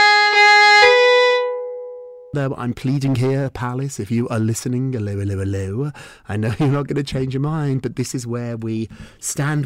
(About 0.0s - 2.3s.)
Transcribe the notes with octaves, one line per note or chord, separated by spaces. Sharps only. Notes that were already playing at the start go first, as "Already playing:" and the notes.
Already playing: G#4
G#4
B4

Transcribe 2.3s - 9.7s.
though I'm pleading here, Palace, if you are listening, hello, hello, hello, I know you're not going to change your mind, but this is where we stand